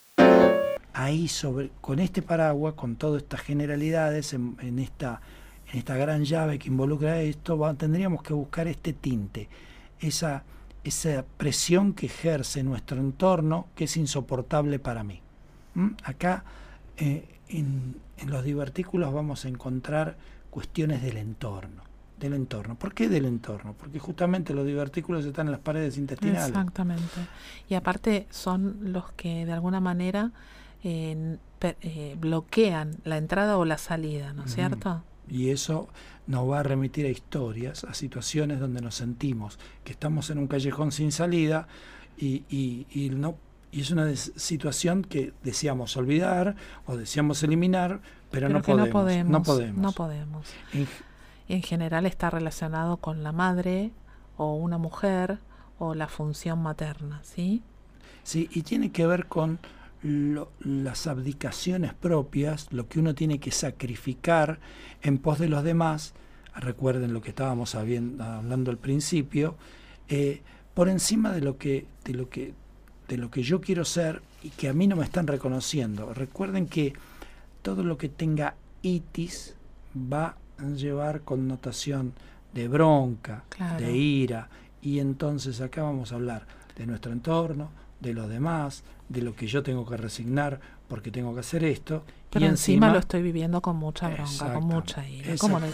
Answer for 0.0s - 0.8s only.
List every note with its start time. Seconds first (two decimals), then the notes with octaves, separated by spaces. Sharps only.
0.18 F#3 A3 C4 F4 D5
0.41 C#5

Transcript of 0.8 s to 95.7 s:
ahí sobre, con este paraguas, con todas estas generalidades, en, esta, en esta gran llave que involucra esto, tendríamos que buscar este tinte, esa, esa presión que ejerce nuestro entorno que es insoportable para mí. ¿Mm? Acá eh, en, en los divertículos vamos a encontrar cuestiones del entorno del entorno. ¿Por qué del entorno? Porque justamente los divertículos están en las paredes intestinales. Exactamente. Y aparte son los que de alguna manera eh, eh, bloquean la entrada o la salida, ¿no es cierto? Y eso nos va a remitir a historias, a situaciones donde nos sentimos que estamos en un callejón sin salida y, y, no y es una situación que deseamos olvidar o deseamos eliminar, pero, no, podemos, no, podemos, no podemos. En, general está relacionado con la madre o una mujer o la función materna, ¿sí? Sí, y tiene que ver con las abdicaciones propias, lo que uno tiene que sacrificar en pos de los demás, recuerden lo que estábamos hablando al principio, eh, por encima de lo que, de lo que, de lo que yo quiero ser y que a mí no me están reconociendo. Recuerden que todo lo que tenga itis va a llevar connotación de bronca, de ira, y entonces acá vamos a hablar de nuestro entorno, de los demás, de lo que yo tengo que resignar porque tengo que hacer esto. Pero y encima, lo estoy viviendo con mucha bronca, con mucha ira, como en el